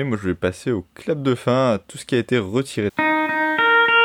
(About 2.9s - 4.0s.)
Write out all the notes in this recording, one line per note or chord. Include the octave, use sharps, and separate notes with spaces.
D#4
D#4
A#4
A#4